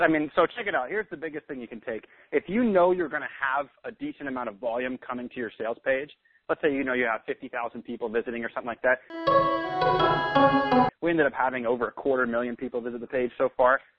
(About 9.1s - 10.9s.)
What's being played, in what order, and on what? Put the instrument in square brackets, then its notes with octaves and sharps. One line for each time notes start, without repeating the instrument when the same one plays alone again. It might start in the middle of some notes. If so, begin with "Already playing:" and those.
Already playing: [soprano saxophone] E4
[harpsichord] C#5
[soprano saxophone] F#4
[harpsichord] B4
[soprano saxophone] F#4
[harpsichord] E4 [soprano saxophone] G#4
[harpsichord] C#4
B3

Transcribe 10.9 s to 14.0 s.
We ended up having over a quarter million people visit the page so far.